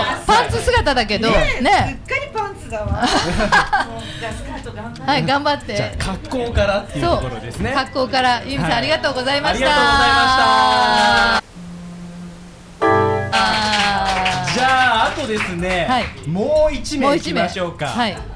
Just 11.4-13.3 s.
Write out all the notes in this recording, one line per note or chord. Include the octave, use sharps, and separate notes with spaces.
F3
G2 B2 E4 G4 A4 D5 B5 G#6